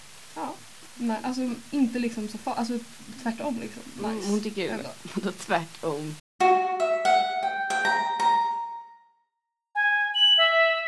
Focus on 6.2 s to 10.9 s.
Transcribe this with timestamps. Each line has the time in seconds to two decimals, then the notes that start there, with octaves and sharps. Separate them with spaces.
6.40 F#4
6.80 E5
7.05 F#5
7.43 G5
7.70 G5
7.85 A#5
8.20 A#5
9.75 G#5
10.14 F#7
10.38 E5